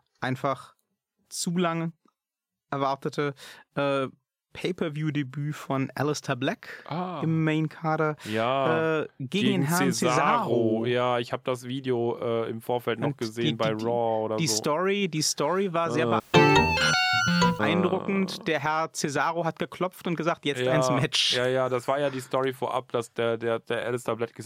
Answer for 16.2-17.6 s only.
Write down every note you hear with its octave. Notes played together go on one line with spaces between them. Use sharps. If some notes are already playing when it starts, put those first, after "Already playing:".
D3 F3 G4 A4 C5 A5
E2 A#4 A#5
D#2 C5 F6 F#6
F#5
F3
B4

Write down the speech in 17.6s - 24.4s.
beeindruckend. Der Herr Cesaro hat geklopft und gesagt, jetzt ja, eins Match. Ja, ja, das war ja die Story vorab, dass der, der, der Alistair Black ist